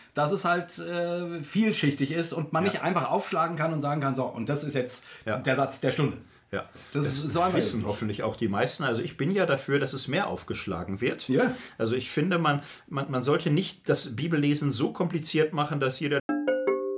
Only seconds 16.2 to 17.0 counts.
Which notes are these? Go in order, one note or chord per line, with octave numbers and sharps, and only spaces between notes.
D4
C5
G4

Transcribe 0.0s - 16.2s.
dass es halt äh, vielschichtig ist und man nicht einfach aufschlagen kann und sagen kann, so, und das ist jetzt Ja. der Satz der Stunde. Ja, Das das, ist so wissen hoffentlich auch die meisten. Also ich bin ja dafür, dass es mehr aufgeschlagen wird. Ja. Also ich finde, man, man, man sollte nicht das Bibellesen so kompliziert machen, dass jeder